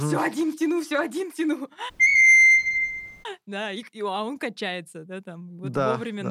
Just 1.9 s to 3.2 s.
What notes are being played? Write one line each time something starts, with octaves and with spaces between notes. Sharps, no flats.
C7
C#7
C7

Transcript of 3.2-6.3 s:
да, и, и- а он качается, да, там. Вот Да, вовремя да.